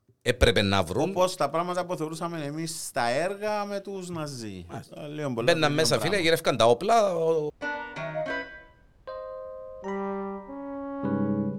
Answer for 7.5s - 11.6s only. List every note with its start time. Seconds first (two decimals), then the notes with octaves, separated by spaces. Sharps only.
7.61 B3 D4 A#4
7.76 A#5
7.96 D#3 F#3 D#4 E5
8.14 D#5 F5
8.26 C#4 E4 B4 G6
9.07 C5 D#5
9.84 G3 A#5 B5
10.49 C#4
11.03 G#2 C#3 G3 B4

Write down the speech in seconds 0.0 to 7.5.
έπρεπε να βρουν. Όπως τα πράγματα που θεωρούσαμε εμείς στα έργα με τους Ναζί. Λίγο πολλά Μπαίναν λίγο μέσα πράγμα. φίλε, γυρεύκαν τα όπλα, ο,